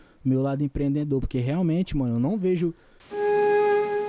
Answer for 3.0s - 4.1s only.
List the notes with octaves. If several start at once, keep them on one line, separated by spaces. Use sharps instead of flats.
G#4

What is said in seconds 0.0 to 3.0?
o meu lado empreendedor, porque realmente, mano, eu não vejo